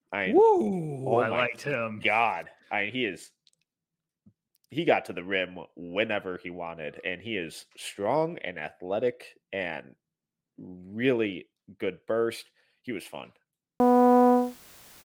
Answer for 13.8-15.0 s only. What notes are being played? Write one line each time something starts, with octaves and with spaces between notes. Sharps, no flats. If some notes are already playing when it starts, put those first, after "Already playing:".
Already playing: B3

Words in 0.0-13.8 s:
I, Woo, oh I liked him. God, I he is. He got to the rim whenever he wanted, and he is strong and athletic and really good burst. He was fun.